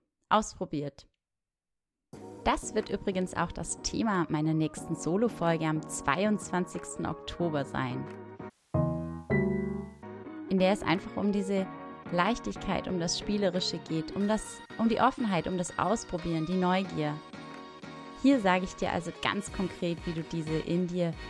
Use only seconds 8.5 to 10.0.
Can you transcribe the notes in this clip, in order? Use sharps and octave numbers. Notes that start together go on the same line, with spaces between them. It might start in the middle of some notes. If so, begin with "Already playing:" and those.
E2 D#5 C6
D2 G3 B6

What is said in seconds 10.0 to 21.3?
in der es einfach um diese Leichtigkeit, um das Spielerische geht, um, das, um die Offenheit, um das Ausprobieren, die Neugier. Hier sage ich dir also ganz konkret, wie du diese in dir